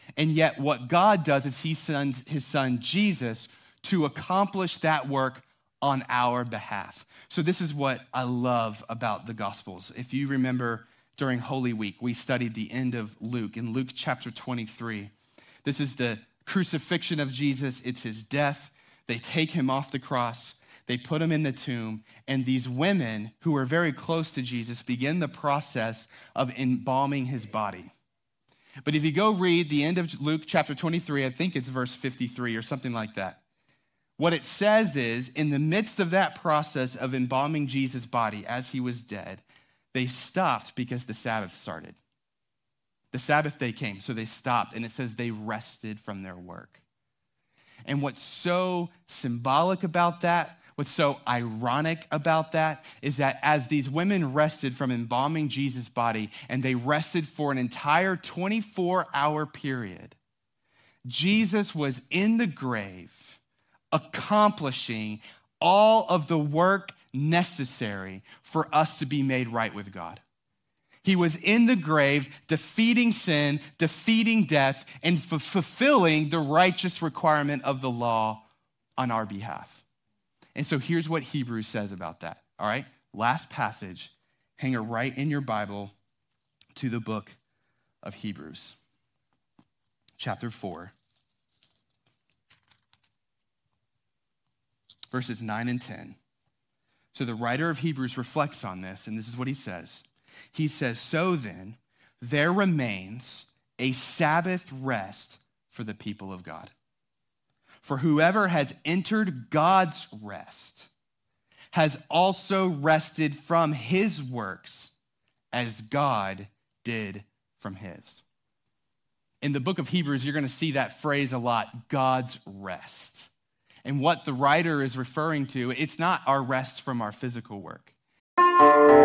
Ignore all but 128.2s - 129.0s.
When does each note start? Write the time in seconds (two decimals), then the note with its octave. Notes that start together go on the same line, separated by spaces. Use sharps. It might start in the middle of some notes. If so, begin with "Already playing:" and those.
128.37 F4
128.59 D3
128.89 C3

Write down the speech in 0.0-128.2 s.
And yet what God does is he sends his son Jesus to accomplish that work on our behalf. So this is what I love about the gospels. If you remember during Holy Week, we studied the end of Luke in Luke chapter 23. This is the crucifixion of Jesus, it's his death. They take him off the cross. They put him in the tomb, and these women who were very close to Jesus begin the process of embalming his body. But if you go read the end of Luke chapter 23, I think it's verse 53 or something like that. What it says is, in the midst of that process of embalming Jesus' body as he was dead, they stopped because the Sabbath started. The Sabbath day came, so they stopped, and it says they rested from their work. And what's so symbolic about that What's so ironic about that is that as these women rested from embalming Jesus' body, and they rested for an entire 24 hour period, Jesus was in the grave accomplishing all of the work necessary for us to be made right with God. He was in the grave, defeating sin, defeating death, and f- fulfilling the righteous requirement of the law on our behalf. And so here's what Hebrews says about that. All right? Last passage, hang it right in your Bible to the book of Hebrews, chapter 4, verses 9 and 10. So the writer of Hebrews reflects on this, and this is what he says. He says, So then, there remains a Sabbath rest for the people of God. For whoever has entered God's rest has also rested from his works as God did from his. In the book of Hebrews, you're going to see that phrase a lot God's rest. And what the writer is referring to, it's not our rest from our physical work.